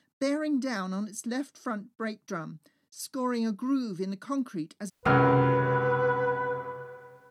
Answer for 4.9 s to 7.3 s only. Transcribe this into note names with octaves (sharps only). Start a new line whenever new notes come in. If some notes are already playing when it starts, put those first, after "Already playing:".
C#2 F#2 C3 B4 F6